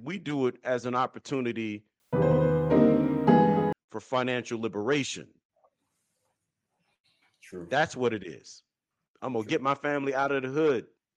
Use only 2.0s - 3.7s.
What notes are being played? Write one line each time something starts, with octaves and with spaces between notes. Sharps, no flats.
E2 C3 D#3 B4
C5
B3 B4
D3 G3 A#3 C4 D#4 A#4
G2 E3 G#3 B3 G#4
G#4